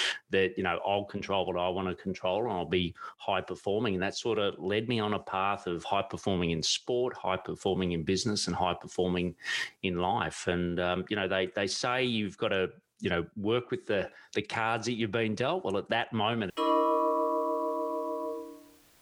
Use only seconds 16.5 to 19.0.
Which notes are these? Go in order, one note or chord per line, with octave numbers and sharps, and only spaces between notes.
D4 E4 A#4 D#5 B5 C#6